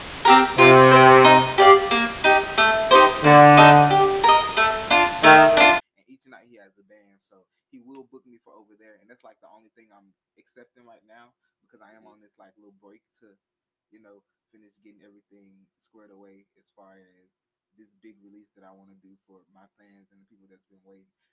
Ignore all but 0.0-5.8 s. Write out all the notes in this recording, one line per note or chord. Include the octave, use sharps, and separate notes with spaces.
C4 G4 A#4
C3 F4
C5 G5
D#4
G4 D5 F5
A#3
D#4 G4
A3
D#4 G4 C5
D3 A#3
D#4 A4
G4
A#4 D#5
A3
D4 F4
D#3 A3
D4 F4